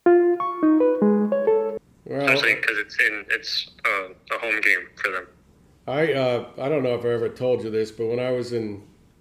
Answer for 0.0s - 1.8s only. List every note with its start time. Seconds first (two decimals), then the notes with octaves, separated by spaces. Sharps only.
0.06 F4
0.40 C#6
0.63 D#4
0.80 B4
1.02 G#3
1.32 C#5
1.47 A4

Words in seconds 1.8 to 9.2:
Well, Especially because it's in it's uh, a home game for them. I uh, I don't know if I ever told you this, but when I was in